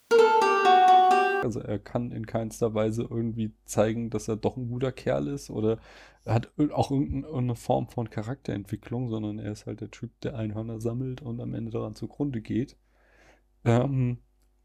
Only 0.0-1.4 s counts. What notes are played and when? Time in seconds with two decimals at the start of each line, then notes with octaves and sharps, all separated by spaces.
0.11 A#4
0.18 A4
0.42 G4
0.65 F#4
0.88 F#4
1.11 G4